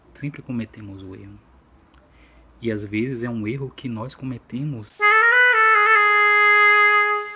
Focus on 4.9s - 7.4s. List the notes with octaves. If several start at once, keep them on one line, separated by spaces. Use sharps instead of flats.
G#4
A4
A#4
B4
A4
G#4
A4
G#4